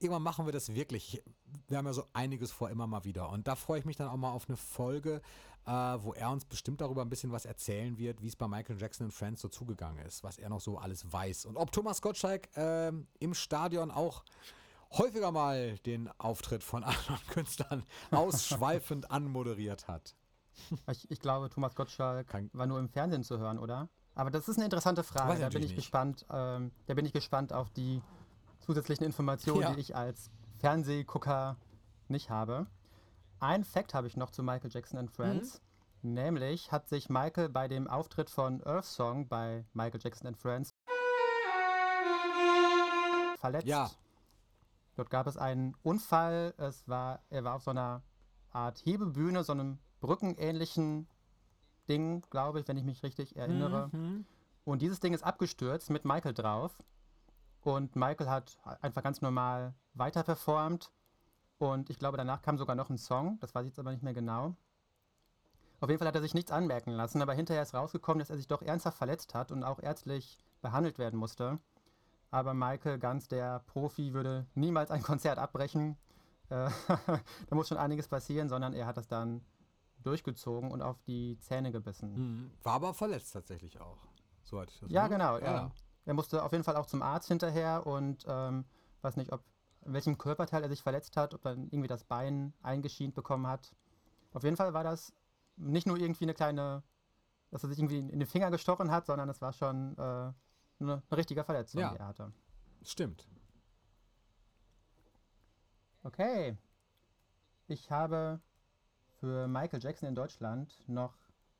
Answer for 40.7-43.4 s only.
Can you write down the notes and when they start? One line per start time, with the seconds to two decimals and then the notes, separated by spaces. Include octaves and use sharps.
40.89 B4
41.17 A#4
41.46 F#4
42.03 F4
42.32 F4
42.89 F4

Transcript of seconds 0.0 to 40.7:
Irgendwann machen wir das wirklich. Wir haben ja so einiges vor, immer mal wieder. Und da freue ich mich dann auch mal auf eine Folge, äh, wo er uns bestimmt darüber ein bisschen was erzählen wird, wie es bei Michael Jackson und Friends so zugegangen ist, was er noch so alles weiß. Und ob Thomas Gottschalk ähm, im Stadion auch häufiger mal den Auftritt von anderen Künstlern ausschweifend anmoderiert hat. ich, ich glaube, Thomas Gottschalk Kein- war nur im Fernsehen zu hören, oder? Aber das ist eine interessante Frage. Da bin ich nicht. gespannt. Ähm, da bin ich gespannt auf die zusätzlichen Informationen, Ja. die ich als Fernsehgucker nicht habe. Ein Fact habe ich noch zu Michael Jackson and Friends. Mhm. Nämlich hat sich Michael bei dem Auftritt von Earth Song bei Michael Jackson and Friends